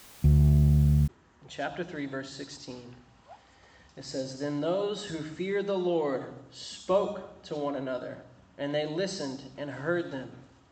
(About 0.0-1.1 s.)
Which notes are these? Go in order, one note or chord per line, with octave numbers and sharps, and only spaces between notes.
D2